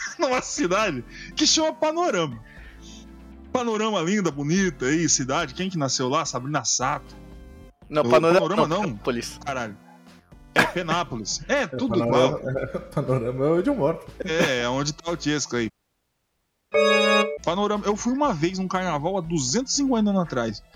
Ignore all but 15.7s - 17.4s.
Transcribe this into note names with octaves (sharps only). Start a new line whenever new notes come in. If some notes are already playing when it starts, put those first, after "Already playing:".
G#3 A4 C#5 D5 D#6 C#7